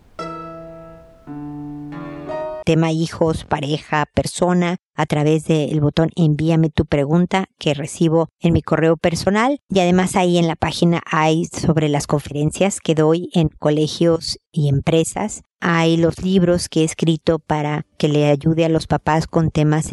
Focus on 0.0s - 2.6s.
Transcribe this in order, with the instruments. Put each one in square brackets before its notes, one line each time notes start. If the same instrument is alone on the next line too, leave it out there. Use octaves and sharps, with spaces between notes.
[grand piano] E3 A#4 [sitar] E5
[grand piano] D3
[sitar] E2
[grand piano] F#4 D#5 A#5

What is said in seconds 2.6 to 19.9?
tema hijos, pareja, persona, a través del botón envíame tu pregunta que recibo en mi correo personal y además ahí en la página hay sobre las conferencias que doy en colegios y empresas. Hay los libros que he escrito para que le ayude a los papás con temas